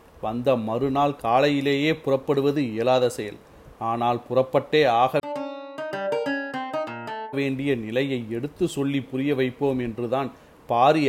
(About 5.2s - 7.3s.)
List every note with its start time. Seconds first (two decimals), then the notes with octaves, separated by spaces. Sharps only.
5.23 D4
5.35 C#4
5.78 D#4
5.93 G3
6.12 A#4
6.26 C#4
6.54 C4
6.73 D#4
6.87 A#2
7.07 A3